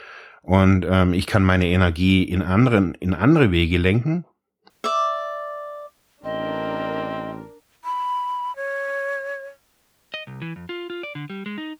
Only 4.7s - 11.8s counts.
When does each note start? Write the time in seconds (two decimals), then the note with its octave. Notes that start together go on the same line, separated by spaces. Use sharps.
4.84 D5 E5
6.24 A1 C4 D4 A#4 D#5
7.85 B5
8.56 C#5
10.14 D#5
10.27 C2
10.42 E3
10.56 F2
10.69 F4
10.90 F4
11.03 D5
11.15 D3
11.30 G3
11.46 G#3
11.58 D#4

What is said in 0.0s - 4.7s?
und ähm, ich kann meine Energie in anderen, in andere Wege lenken.